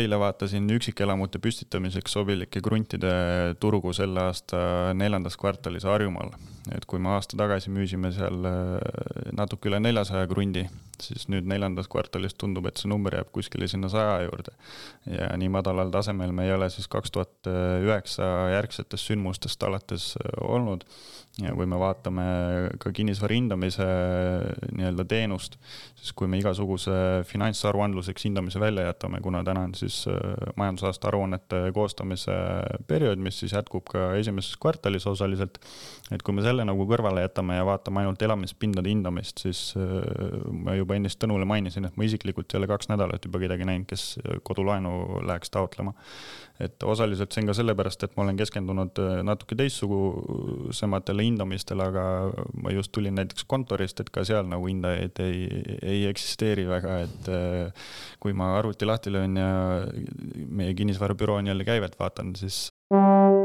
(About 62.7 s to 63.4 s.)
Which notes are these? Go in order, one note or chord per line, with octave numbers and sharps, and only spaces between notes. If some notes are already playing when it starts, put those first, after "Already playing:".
G3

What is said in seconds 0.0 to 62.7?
eile vaatasin üksikelamute püstitamiseks sobilike kruntide turgu selle aasta neljandas kvartalis Harjumaal. et kui me aasta tagasi müüsime seal äh, natuke üle neljasaja krundi, siis nüüd neljandas kvartalis tundub, et see number jääb kuskile sinna saja juurde. ja nii madalal tasemel me ei ole siis kaks tuhat üheksa järgsetest sündmustest alates äh, olnud ja kui me vaatame ka kinnisvara hindamise nii-öelda teenust, siis kui me igasuguse finantsaruandluseks hindamise välja jätame, kuna täna on siis äh, majandusaasta aruannete koostamise periood, mis siis jätkub ka esimeses kvartalis osaliselt. et kui me selle nagu kõrvale jätame ja vaatame ainult elamispindade hindamist, siis äh, ma juba ennist Tõnule mainisin, et ma isiklikult ei ole kaks nädalat juba kedagi näinud, kes kodulaenu läheks taotlema et osaliselt see on ka sellepärast, et ma olen keskendunud natuke teistsugusematele hindamistele, aga ma just tulin näiteks kontorist, et ka seal nagu hindajaid ei, ei eksisteeri väga, et äh, kui ma arvuti lahti löön ja meie kinnisvarabüroo nii-öelda käivet vaatan, siis